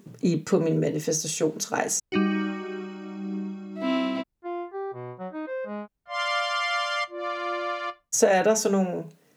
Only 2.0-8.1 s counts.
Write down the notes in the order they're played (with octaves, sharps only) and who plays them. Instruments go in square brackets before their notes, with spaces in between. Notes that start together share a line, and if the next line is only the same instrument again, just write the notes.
[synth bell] G3 D#4 F#4
[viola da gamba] C4 E4
[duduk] F4
G4
B2
F#3
D#4
C5
G#3
[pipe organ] D5 F5 C6
F4 D5